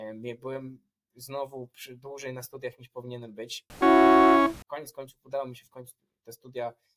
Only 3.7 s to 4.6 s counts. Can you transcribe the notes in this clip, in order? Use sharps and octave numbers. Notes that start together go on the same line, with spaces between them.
C#4 E4 F#4